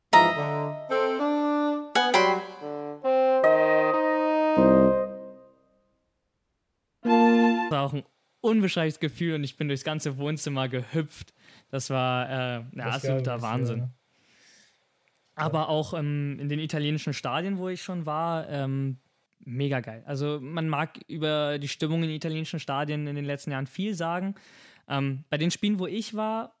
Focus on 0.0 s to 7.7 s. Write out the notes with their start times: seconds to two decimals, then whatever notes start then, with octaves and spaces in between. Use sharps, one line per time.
0.13 G#2 E3 F3 D#5 E5 A#5
0.36 D3
0.90 C4 A4
1.20 D4
1.95 B3 F#5 G#5
2.14 F#3 G3 G5 B5 C6
2.62 D3
3.05 C4 C5
3.44 D#3 D#5
3.94 D#4
4.57 C2 C5
7.05 A#3 F4 A5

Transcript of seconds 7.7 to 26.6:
war auch ein unbeschreibliches Gefühl und ich bin durchs ganze Wohnzimmer gehüpft. Das war äh, ein absoluter Wahnsinn. Ja. Aber auch ähm, in den italienischen Stadien, wo ich schon war, ähm, mega geil. Also man mag über die Stimmung in italienischen Stadien in den letzten Jahren viel sagen. Ähm, bei den Spielen, wo ich war,